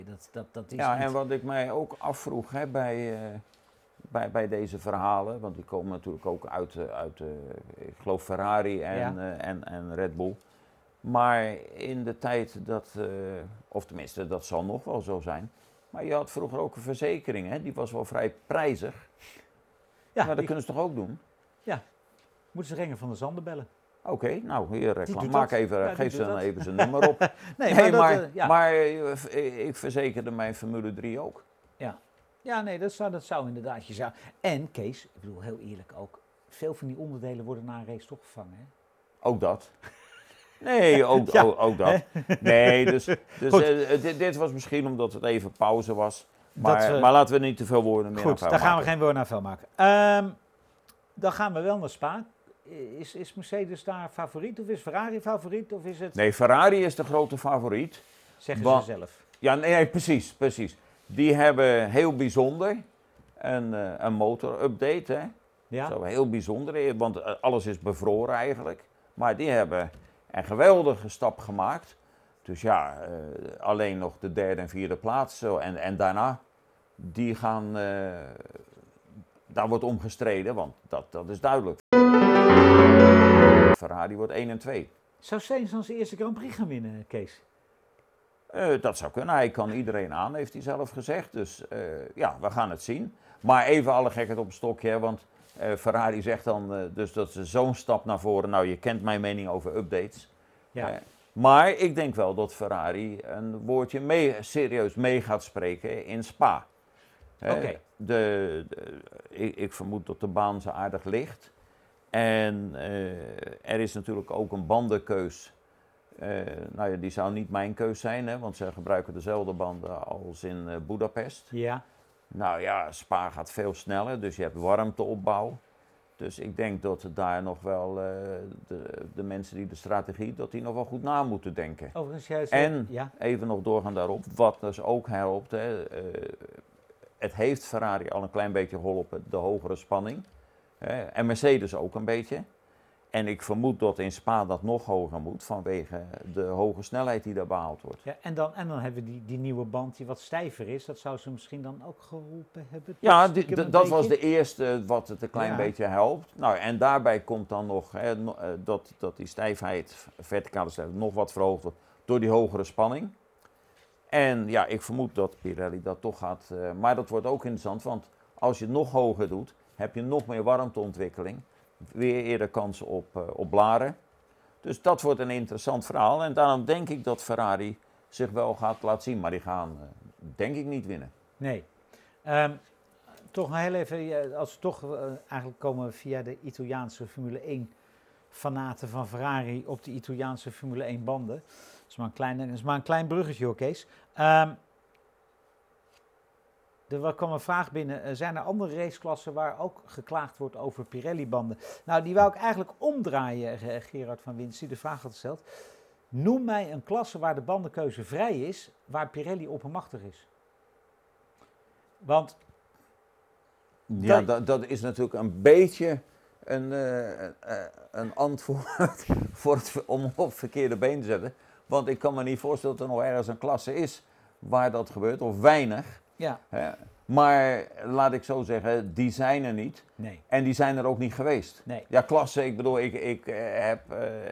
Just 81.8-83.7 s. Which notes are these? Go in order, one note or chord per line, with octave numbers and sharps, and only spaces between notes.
B3 B4
A4
G3
G4
F#2
A4
A3 C#5
B4
F#3
A4
E2
B4